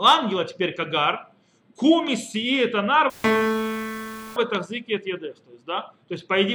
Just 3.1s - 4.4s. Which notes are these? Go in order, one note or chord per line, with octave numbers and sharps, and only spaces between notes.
A3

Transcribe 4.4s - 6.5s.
в это зики едех. То есть, да, то есть пойди